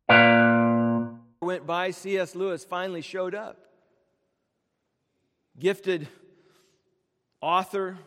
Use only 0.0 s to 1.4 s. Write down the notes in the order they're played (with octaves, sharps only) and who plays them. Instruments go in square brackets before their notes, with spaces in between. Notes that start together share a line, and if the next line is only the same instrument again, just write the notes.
[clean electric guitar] A#2 B4 D5 F5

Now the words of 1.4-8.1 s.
went by, C.S. Lewis finally showed up. Gifted author,